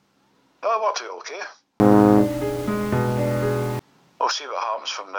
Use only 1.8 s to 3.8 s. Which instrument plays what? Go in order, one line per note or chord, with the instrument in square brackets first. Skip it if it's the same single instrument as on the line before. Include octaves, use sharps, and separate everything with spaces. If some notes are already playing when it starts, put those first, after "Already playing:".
Already playing: [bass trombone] G#2 [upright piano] B2 G#3 C4
[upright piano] D#4
D4
G#4
G#3
B2
D4
G#4